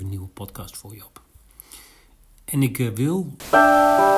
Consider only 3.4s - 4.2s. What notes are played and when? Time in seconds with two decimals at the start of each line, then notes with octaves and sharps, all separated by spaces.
3.53 D4 E5 G5
3.98 G3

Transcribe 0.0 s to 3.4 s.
een nieuwe podcast voor je op. En ik wil